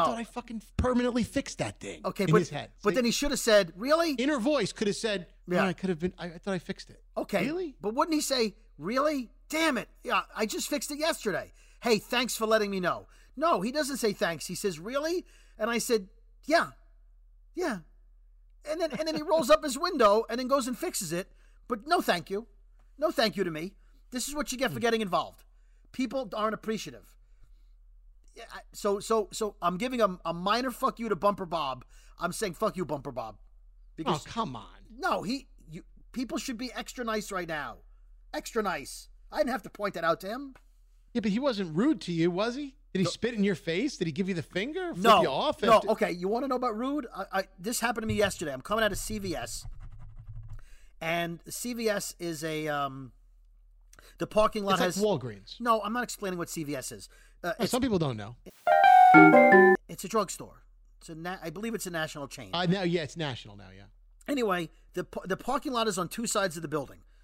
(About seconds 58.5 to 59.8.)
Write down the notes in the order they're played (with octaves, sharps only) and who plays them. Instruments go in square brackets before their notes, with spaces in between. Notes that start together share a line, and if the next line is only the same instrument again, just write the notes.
[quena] D#5 [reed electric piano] F5 G5
[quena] F#5 [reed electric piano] G5
[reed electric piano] E3 G4 [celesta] D#4 F6 C#7
[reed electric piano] B3 C5 [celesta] D5 C7 [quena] G5
[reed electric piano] G3 [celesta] F#4 A6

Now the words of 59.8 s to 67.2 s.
it's a drugstore. It's a na- I believe it's a national chain. Uh, now, yeah, it's national now. Yeah. Anyway, the the parking lot is on two sides of the building,